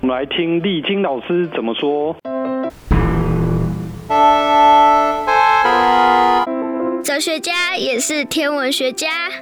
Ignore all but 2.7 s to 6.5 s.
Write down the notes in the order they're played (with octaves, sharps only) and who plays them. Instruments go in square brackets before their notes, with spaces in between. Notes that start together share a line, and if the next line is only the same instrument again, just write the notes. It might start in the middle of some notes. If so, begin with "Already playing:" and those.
[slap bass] D#1 E3 [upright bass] F4
[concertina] D4 A4 E5
A4 C5 G#5
B3 F4 G#4 A#4 B5